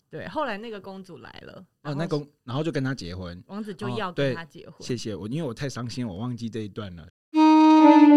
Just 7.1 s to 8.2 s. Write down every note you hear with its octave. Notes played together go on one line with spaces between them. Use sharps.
D#4
D4